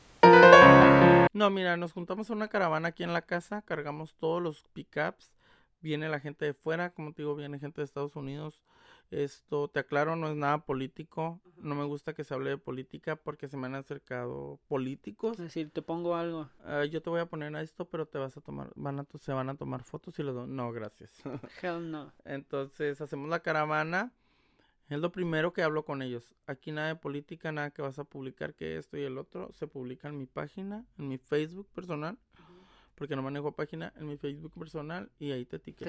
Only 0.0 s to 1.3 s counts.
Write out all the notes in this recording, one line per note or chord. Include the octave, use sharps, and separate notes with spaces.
F3 A#4
B4
F3 C5
C#5
C#2
C#2
F3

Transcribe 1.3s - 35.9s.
No, mira, nos juntamos a una caravana aquí en la casa, cargamos todos los pickups, viene la gente de fuera, como te digo, viene gente de Estados Unidos. Esto, te aclaro, no es nada político, no me gusta que se hable de política porque se me han acercado políticos. Es decir, te pongo algo. Ah, yo te voy a poner a esto, pero te vas a tomar, van a, se van a tomar fotos y doy, no, gracias. Hell no. Entonces, hacemos la caravana. Es lo primero que hablo con ellos. Aquí nada de política, nada que vas a publicar que esto y el otro. Se publica en mi página, en mi Facebook personal. Porque no manejo página en mi Facebook personal y ahí te Te etiqueto.